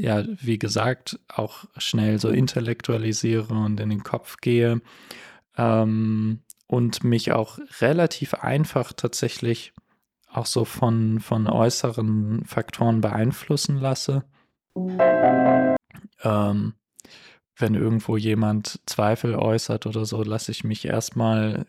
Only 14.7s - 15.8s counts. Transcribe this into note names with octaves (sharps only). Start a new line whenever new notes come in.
F#3
C5 E5
C3 D#5 F#5
C5 E5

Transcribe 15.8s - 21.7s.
Ähm, wenn irgendwo jemand Zweifel äußert oder so, lasse ich mich erstmal